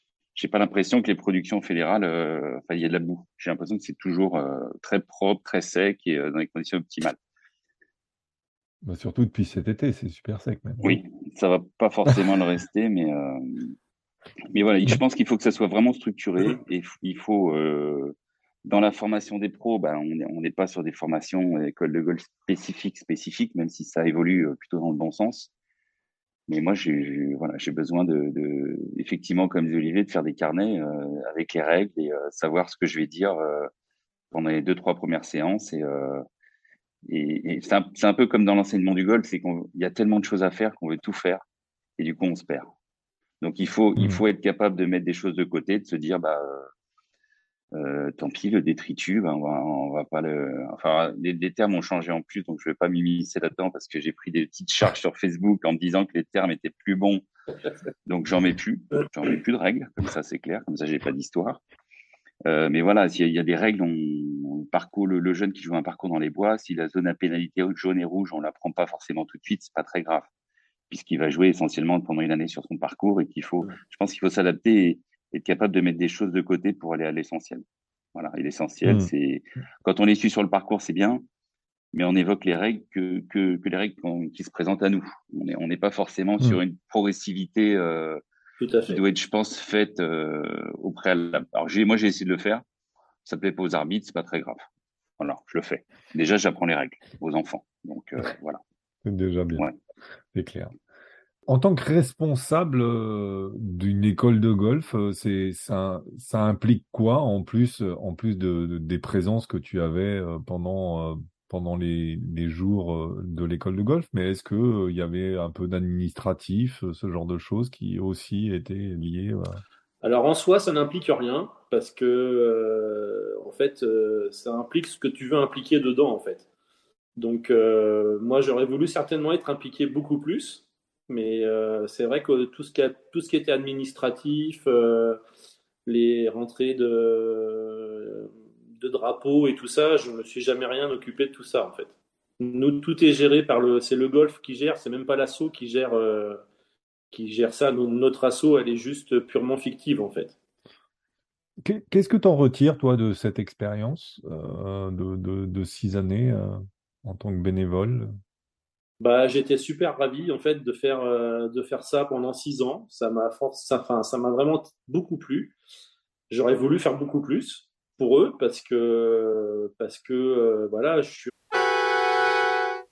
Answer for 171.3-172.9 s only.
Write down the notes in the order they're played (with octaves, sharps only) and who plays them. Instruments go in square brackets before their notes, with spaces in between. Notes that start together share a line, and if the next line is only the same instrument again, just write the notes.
[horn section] F#4 G4 A4 B4 F#5 G#5